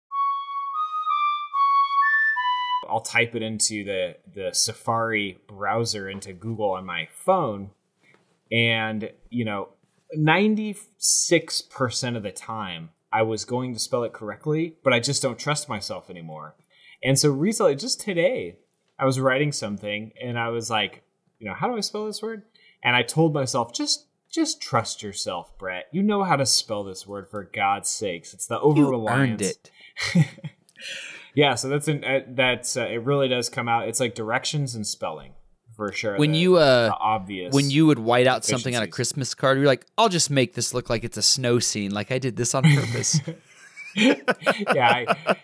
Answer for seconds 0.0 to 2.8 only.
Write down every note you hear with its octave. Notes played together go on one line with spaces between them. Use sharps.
C#6
D#6
D6
C#6
A6
B5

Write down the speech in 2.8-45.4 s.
I'll type it into the the Safari browser into Google on my phone, and you know, ninety six percent of the time I was going to spell it correctly, but I just don't trust myself anymore. And so recently, just today, I was writing something and I was like, you know, how do I spell this word? And I told myself, just just trust yourself, Brett. You know how to spell this word for God's sakes. It's the over you reliance. earned it. Yeah, so that's an uh, that's uh, it. Really does come out. It's like directions and spelling for sure. When the- you uh the obvious when you would white out something on a. Christmas card, you're like, I'll just make this look like it's a snow scene, like I did this on purpose. yeah, I,